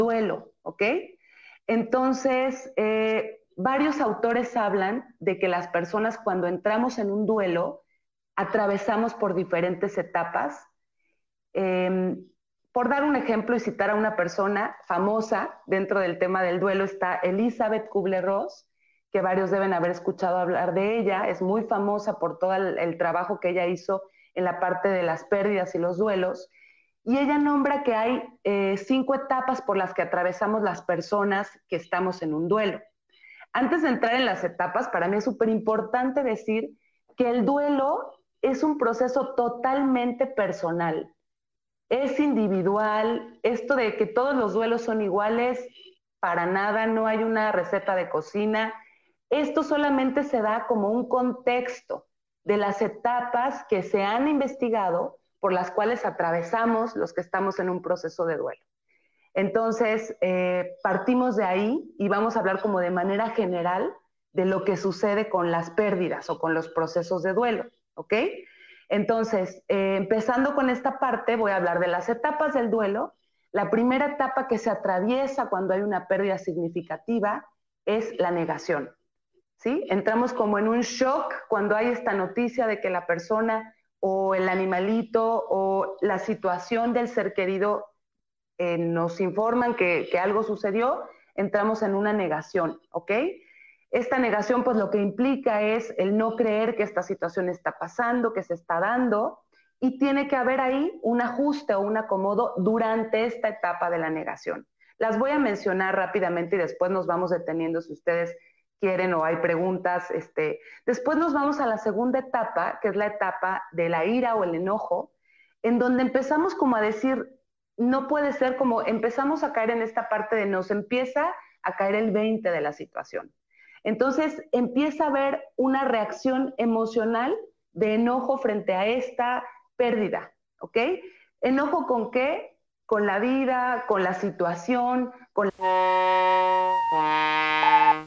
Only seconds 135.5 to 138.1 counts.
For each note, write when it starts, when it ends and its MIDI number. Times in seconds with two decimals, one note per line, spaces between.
135.62 136.74 54
135.62 137.67 82
136.94 138.00 51
137.63 137.92 81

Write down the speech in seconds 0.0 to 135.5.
duelo, ¿ok? Entonces, eh, varios autores hablan de que las personas cuando entramos en un duelo atravesamos por diferentes etapas. Eh, por dar un ejemplo y citar a una persona famosa dentro del tema del duelo está Elizabeth Kubler-Ross, que varios deben haber escuchado hablar de ella. Es muy famosa por todo el, trabajo que ella hizo en la parte de las pérdidas y los duelos. Y ella nombra que hay eh, cinco etapas por las que atravesamos las personas que estamos en un duelo. Antes de entrar en las etapas, para mí es súper importante decir que el duelo es un proceso totalmente personal es individual, esto de que todos los duelos son iguales, para nada, no hay una receta de cocina. Esto solamente se da como un contexto de las etapas que se han investigado por las cuales atravesamos los que estamos en un proceso de duelo. Entonces, eh, partimos de ahí y vamos a hablar como de manera general de lo que sucede con las pérdidas o con los procesos de duelo, ¿ok? Entonces, eh, empezando con esta parte, voy a hablar de las etapas del duelo. La primera etapa que se atraviesa cuando hay una pérdida significativa es la negación. ¿sí? Entramos como en un shock cuando hay esta noticia de que la persona o el animalito o la situación del ser querido eh, nos informan que, que algo sucedió, entramos en una negación, ¿ok? Esta negación, pues lo que implica es el no creer que esta situación está pasando, que se está dando, y tiene que haber ahí un ajuste o un acomodo durante esta etapa de la negación. Las voy a mencionar rápidamente y después nos vamos deteniendo si ustedes quieren o hay preguntas. Este. Después nos vamos a la segunda etapa, que es la etapa de la ira o el enojo, en donde empezamos como a decir, no puede ser como empezamos a caer en esta parte de nos empieza a caer el 20 de la situación. Entonces empieza a haber una reacción emocional de enojo frente a esta pérdida, ¿ok? ¿Enojo con qué? Con la vida, con la situación, con